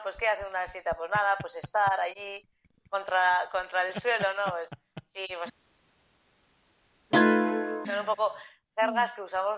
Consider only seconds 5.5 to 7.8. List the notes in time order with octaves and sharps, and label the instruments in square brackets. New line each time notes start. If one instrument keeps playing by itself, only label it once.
[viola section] A3 [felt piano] D#4 C6 G#6 [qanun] F4 B4 A5